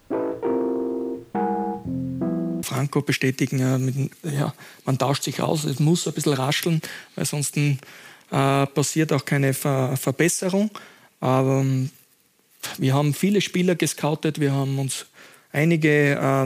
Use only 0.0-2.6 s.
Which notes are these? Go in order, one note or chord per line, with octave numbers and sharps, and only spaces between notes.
C#4 E4 G4 A4 B4 D#5
C4 E4 F4 G4 A4 A#4
G3 G#3 E4 A#4 F#5 G#5
F2 C3 C4
F3 G3 B3 E4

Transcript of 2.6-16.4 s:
Franco bestätigen. Äh, mit, ja, man tauscht sich aus. Es muss ein bisschen rascheln, weil sonst äh, passiert auch keine Ver Verbesserung. Aber ähm, wir haben viele Spieler gescoutet, wir haben uns einige äh,